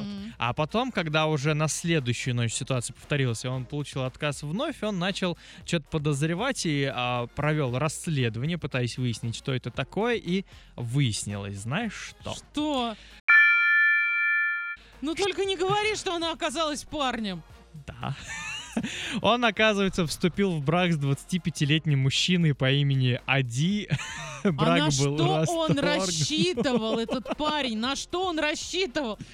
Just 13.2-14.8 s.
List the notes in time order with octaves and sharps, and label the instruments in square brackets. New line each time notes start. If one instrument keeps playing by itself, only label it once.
[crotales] F6 A6 D7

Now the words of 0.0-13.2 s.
Мгм. А потом, когда уже на следующую ночь ситуация повторилась, и он получил отказ вновь, он начал что-то подозревать и а, провел расследование, пытаясь выяснить, что это такое, и выяснилось, знаешь что? Что?